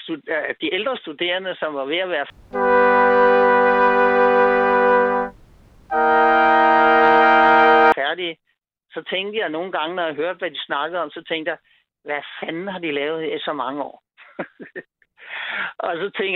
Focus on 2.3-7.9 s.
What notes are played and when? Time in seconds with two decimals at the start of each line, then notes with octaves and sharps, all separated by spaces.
2.53 G3 B3 G4 B4
5.93 A#3 E4 A#4 D#5 G5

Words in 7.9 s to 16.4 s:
færdige, så tænkte jeg nogle gange, når jeg hørte, hvad de snakkede om, så tænkte jeg, hvad fanden har de lavet i så mange år? og så tænkte